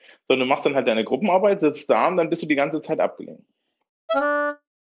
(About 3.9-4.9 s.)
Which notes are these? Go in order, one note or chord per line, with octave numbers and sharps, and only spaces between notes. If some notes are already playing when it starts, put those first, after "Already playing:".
E5
C#4
D4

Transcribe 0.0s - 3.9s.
Sondern du machst dann halt deine Gruppenarbeit, sitzt da und dann bist du die ganze Zeit abgelenkt.